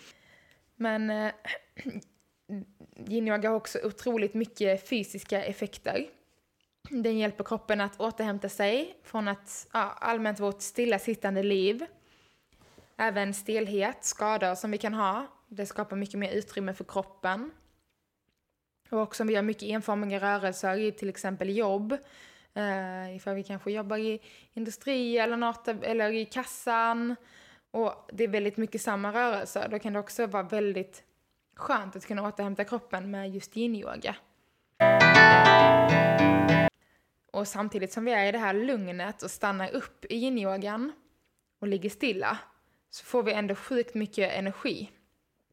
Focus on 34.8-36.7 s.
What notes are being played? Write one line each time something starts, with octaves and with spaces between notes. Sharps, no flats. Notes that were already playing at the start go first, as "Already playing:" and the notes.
Already playing: B2 G3 E4
E2 G4 B4
F#4 A4
B2 F#3
E4 G4
F#2
E3 G3
G2
E3 G3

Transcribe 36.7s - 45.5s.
Och samtidigt som vi är i det här lugnet och stannar upp i yin-yogan och ligger stilla, så får vi ändå sjukt mycket energi.